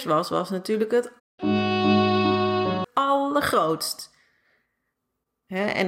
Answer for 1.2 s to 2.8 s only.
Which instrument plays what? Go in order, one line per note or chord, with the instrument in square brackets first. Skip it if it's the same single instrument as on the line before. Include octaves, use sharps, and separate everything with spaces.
[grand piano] G#2 [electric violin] F#4
[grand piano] G#2
D#4
F#3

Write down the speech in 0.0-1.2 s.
was, was natuurlijk het